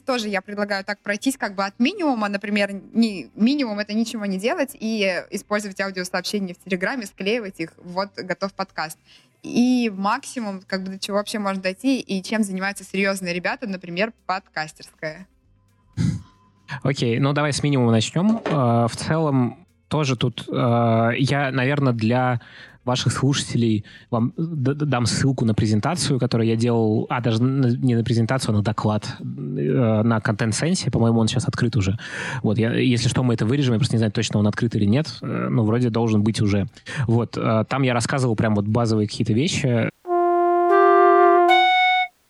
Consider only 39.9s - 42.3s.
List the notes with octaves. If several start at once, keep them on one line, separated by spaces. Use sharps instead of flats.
F4
G4
F#5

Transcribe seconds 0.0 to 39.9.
тоже я предлагаю так пройтись как бы от минимума, например, не, минимум это ничего не делать и использовать аудиосообщения в Телеграме, склеивать их, вот готов подкаст. И максимум, как бы до чего вообще можно дойти, и чем занимаются серьезные ребята, например, подкастерская. Окей, ну давай с минимума начнем. Э, в целом, тоже тут э, я, наверное, для ваших слушателей вам дам ссылку на презентацию, которую я делал, а даже не на презентацию, а на доклад э, на контент-сенсе, по-моему, он сейчас открыт уже. Вот, я, если что, мы это вырежем, я просто не знаю точно, он открыт или нет, э, но вроде должен быть уже. Вот, э, там я рассказывал прям вот базовые какие-то вещи,